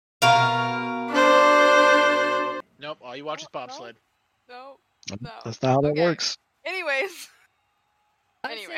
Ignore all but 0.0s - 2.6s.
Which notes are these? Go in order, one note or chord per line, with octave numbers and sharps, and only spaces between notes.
B2 A#4 F5
D4 C5